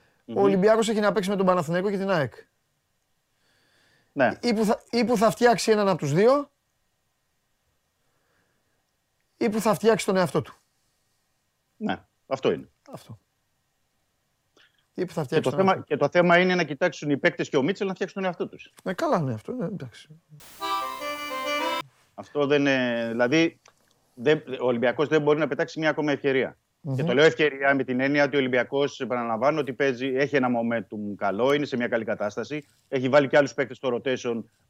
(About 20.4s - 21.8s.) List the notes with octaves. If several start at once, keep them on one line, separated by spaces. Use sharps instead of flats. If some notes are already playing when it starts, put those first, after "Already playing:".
E4 G4
C4
D4
D4
C4
D4
C4 E4